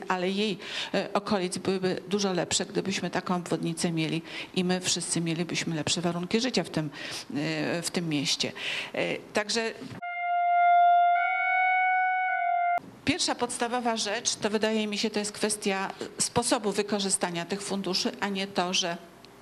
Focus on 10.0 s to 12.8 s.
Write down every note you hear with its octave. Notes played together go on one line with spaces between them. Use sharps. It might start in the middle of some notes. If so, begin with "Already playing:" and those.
F5
F#5
F5